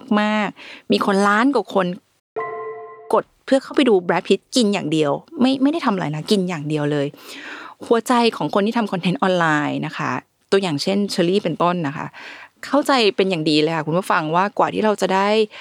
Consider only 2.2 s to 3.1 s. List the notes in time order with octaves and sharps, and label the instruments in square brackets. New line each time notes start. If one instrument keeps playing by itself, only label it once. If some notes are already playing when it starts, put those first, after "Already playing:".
[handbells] A4 F5 C6 B6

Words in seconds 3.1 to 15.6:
เพื่อเข้าไปดูแบรดพิตกินอย่างเดียวไม่ไม่ได้ทำอะไรนะกินอย่างเดียวเลยหัวใจของคนที่ทำคอนเทนต์ออนไลน์นะคะตัวอย่างเช่นเชอรี่เป็นต้นนะคะเข้าใจเป็นอย่างดีเลยค่ะคุณผู้ฟังว่ากว่าที่เราจะได้